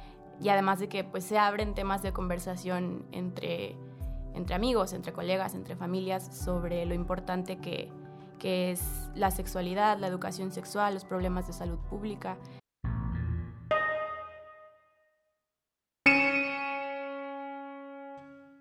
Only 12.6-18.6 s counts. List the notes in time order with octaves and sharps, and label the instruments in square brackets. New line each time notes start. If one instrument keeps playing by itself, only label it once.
[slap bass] A1 B2
E2 A#2
[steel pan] D#5
[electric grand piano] C#4 C#7 D#7 E7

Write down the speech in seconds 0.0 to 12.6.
Y además de que pues, se abren temas de conversación entre, entre amigos, entre colegas, entre familias sobre lo importante que, que es la sexualidad, la educación sexual, los problemas de salud pública